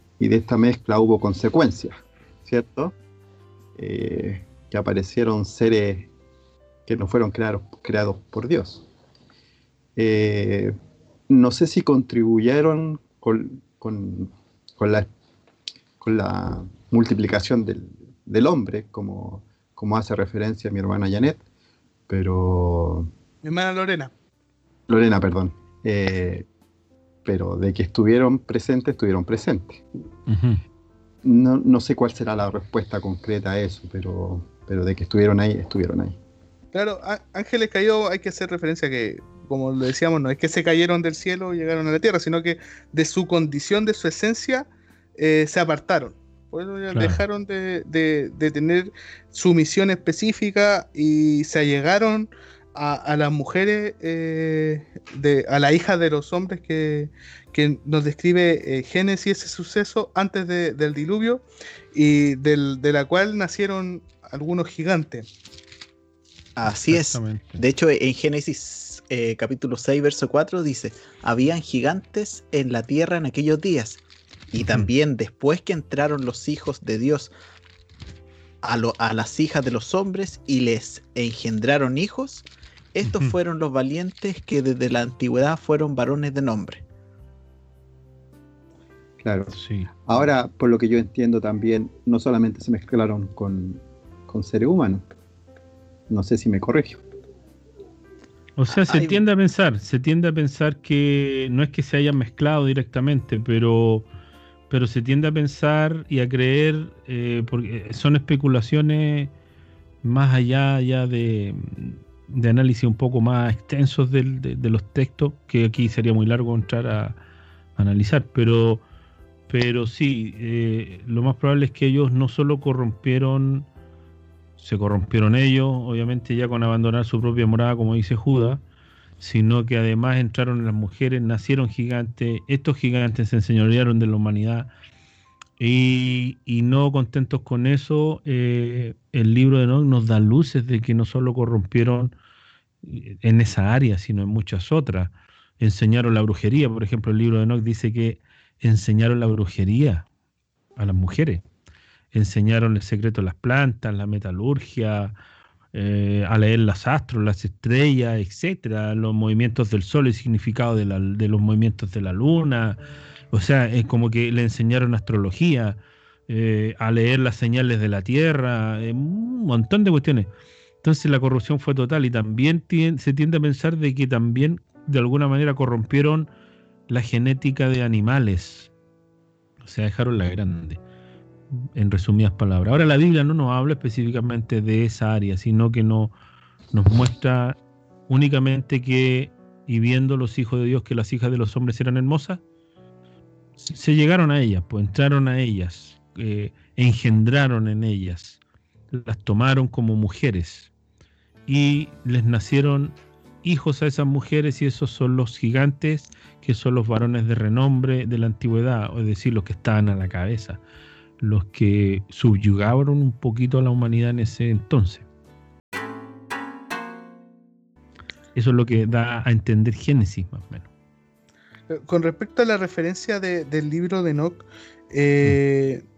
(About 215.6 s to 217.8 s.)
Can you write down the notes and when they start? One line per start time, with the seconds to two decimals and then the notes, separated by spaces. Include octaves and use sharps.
215.73 A2 C4 C#4 G4 B4
216.30 G3 A#3 C4 C#4 B4
216.70 F3 A#3 F#4 C5